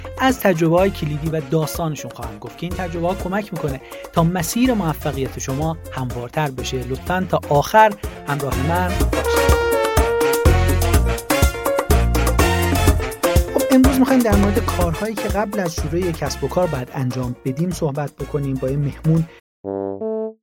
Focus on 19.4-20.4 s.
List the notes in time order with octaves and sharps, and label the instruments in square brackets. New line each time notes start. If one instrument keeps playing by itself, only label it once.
[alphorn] G2
A3